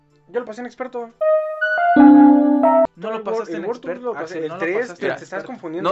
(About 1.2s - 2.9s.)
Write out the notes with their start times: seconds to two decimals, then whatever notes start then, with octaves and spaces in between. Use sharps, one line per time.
1.21 D#5
1.61 F#6
1.78 F5
1.96 C4 D4 G#5
2.63 E5 A#5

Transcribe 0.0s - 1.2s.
Yo lo pasé en experto.